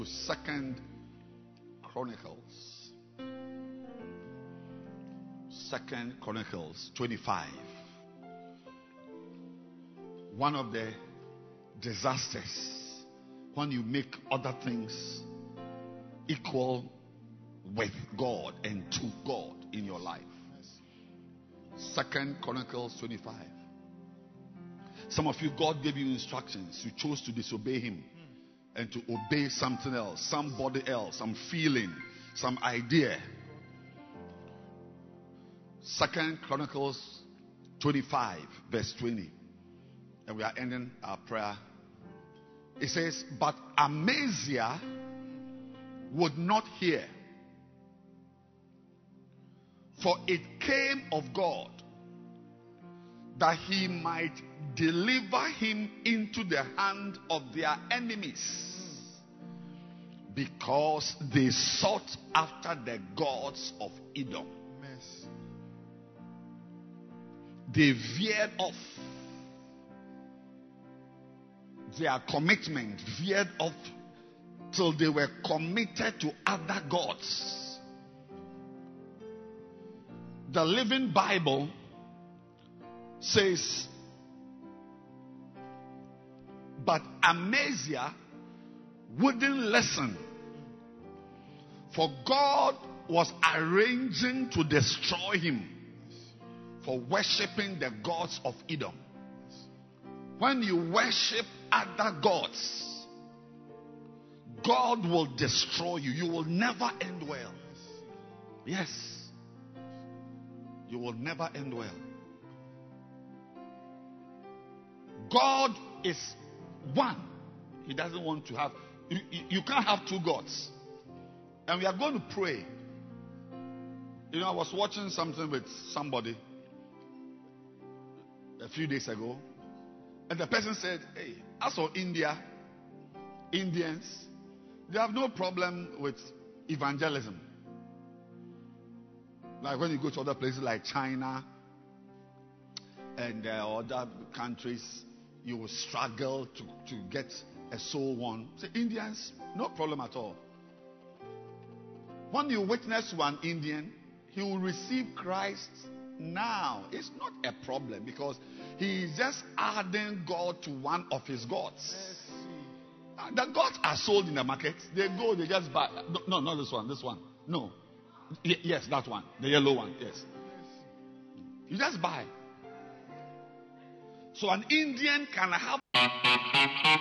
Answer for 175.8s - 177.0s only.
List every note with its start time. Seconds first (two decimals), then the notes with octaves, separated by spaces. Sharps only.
175.95 B2
176.25 B2
176.54 C#3
176.85 D#3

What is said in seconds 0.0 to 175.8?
Second Chronicles. Second Chronicles 25. One of the disasters when you make other things equal with God and to God in your life. Second Chronicles 25. Some of you, God gave you instructions. You chose to disobey Him and to obey something else, somebody else, some feeling, some idea. Second Chronicles 25, verse 20. And we are ending our prayer. It says, But Amaziah would not hear, for it came of God that he might deliver him into the hand of their enemies because they sought after the gods of Edom. Mercy. They veered off. Their commitment veered off till they were committed to other gods. The Living Bible says, but Amaziah wouldn't listen. For God was arranging to destroy him for worshipping the gods of Edom. When you worship other gods, God will destroy you. You will never end well. Yes. You will never end well. God is one. He doesn't want to have, you, you, can't have two gods. And we are going to pray. You know, I was watching something with somebody a few days ago, and the person said, Hey, as for India, Indians, they have no problem with evangelism. Like when you go to other places like China and uh, other countries, you will struggle to, to get a soul won. Say, Indians, no problem at all. When you witness one Indian, he will receive Christ now. It's not a problem because he is just adding God to one of his gods. The gods are sold in the market. They go, they just buy. No, no, not this one. This one. No. Y- yes, that one. The yellow one. Yes. You just buy. So an Indian can have